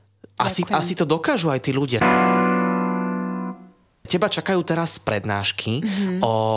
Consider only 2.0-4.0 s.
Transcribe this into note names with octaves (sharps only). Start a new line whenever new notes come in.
F#3 B3 D4 E4 F4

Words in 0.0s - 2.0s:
asi, asi to dokážu aj tí ľudia.